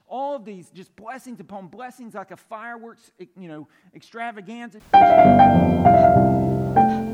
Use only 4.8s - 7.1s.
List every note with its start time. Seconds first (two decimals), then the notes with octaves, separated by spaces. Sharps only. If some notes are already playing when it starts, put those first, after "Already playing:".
4.93 G3 G5
5.01 F5
5.10 E5
5.18 F5
5.24 G1
5.39 G5
5.54 F2
5.85 C2 F5
5.94 E5
6.03 F5
6.15 C2
6.46 C3
6.76 A3 G5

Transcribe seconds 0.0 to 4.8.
all of these, just blessings upon blessings, like a fireworks, you know, extravaganza,